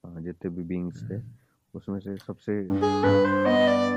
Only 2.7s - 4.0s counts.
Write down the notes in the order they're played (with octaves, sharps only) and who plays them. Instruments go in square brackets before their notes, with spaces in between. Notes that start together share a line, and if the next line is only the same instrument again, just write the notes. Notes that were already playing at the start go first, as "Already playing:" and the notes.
Already playing: [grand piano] G2
[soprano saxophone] G#4
[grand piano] G2 [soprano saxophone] B4
[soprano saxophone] C5
[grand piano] B3 [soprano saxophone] D#5
[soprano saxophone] D5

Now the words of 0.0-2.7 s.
जितने भी बीइंग्स थे हम्म। उसमें से सबसे